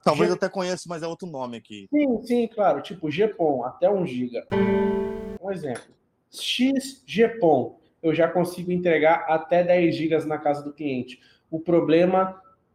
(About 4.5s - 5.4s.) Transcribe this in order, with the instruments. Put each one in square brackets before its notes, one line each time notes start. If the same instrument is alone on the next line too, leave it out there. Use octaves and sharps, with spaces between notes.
[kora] G3 A3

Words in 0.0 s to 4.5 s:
Talvez G... eu até conheça, mas é outro nome aqui. Sim, sim, claro. Tipo, GPON, até 1 GB.